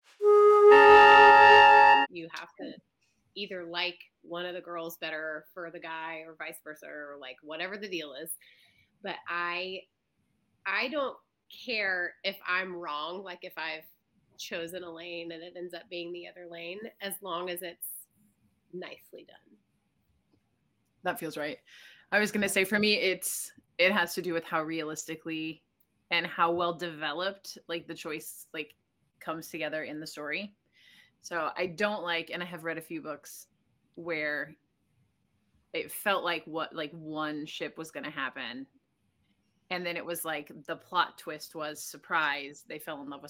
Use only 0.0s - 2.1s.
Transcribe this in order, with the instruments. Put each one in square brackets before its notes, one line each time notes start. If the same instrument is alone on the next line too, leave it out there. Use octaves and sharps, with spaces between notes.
[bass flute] G#4
[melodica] C#4 A5 A#5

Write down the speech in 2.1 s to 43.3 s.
You have to either like one of the girls better for the guy or vice versa or like whatever the deal is. But I I don't care if I'm wrong, like if I've chosen a lane and it ends up being the other lane, as long as it's nicely done. That feels right. I was going to say for me, it's it has to do with how realistically and how well developed like the choice like comes together in the story. So I don't like, and I have read a few books where it felt like what like one ship was going to happen and then it was like the plot twist was surprise they fell in love with